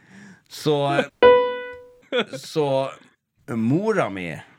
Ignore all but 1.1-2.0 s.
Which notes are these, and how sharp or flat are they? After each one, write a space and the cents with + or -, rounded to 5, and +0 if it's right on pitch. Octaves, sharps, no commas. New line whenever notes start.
B4 +0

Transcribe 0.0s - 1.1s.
Så,